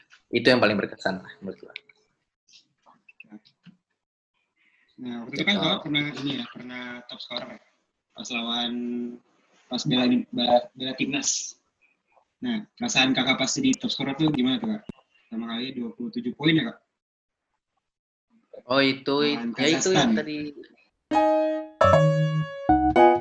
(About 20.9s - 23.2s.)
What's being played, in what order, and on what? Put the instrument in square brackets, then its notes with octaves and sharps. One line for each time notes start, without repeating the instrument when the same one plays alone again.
[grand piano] D#4 D#5 G#5
[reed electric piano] F#2 E6 [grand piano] C#5 D5
[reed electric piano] D#3 [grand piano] C#5
[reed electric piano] C2 D#4 F#5
[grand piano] B3 F#5 [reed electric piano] F4 D#5 G#5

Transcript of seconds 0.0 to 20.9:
itu yang paling berkesan lah menurut gue Nah, waktu itu kan kakak pernah ini ya, pernah top scorer ya? Pas lawan, pas bela, bela, bela timnas. Nah, perasaan kakak pas jadi top scorer tuh gimana tuh kak? Sama kali 27 poin ya kak? oh itu Lawan ya itu yang tadi